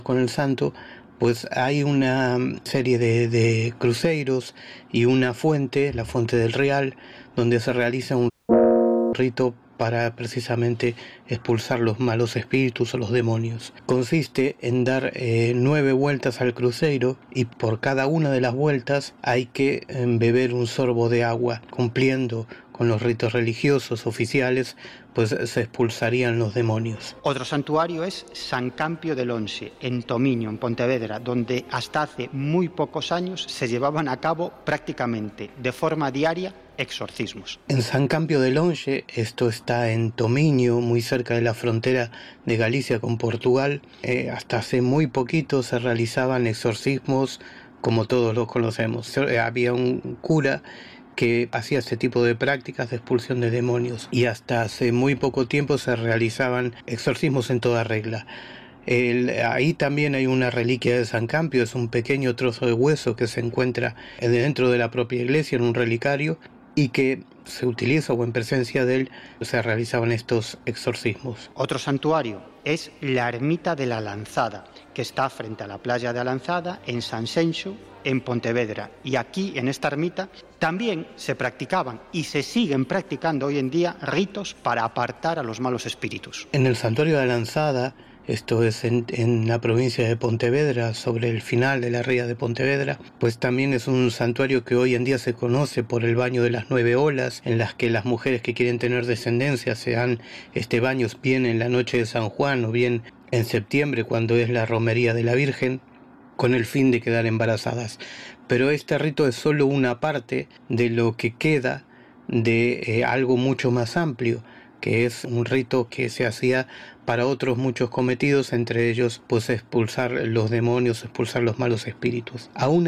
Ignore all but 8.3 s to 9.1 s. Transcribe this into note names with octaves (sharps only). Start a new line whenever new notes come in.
A#3 F4 C5 D#5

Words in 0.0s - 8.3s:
con el santo, pues hay una serie de, de cruceros y una fuente, la fuente del Real, donde se realiza un